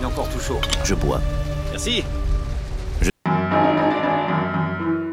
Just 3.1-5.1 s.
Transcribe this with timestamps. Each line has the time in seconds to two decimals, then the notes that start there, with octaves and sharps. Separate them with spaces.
3.26 F#2
3.51 G#1 D#4
3.64 D#4
3.77 G#1 D#4
3.90 D4
4.03 G#1 D4
4.28 F#2
4.54 F#2
4.80 E3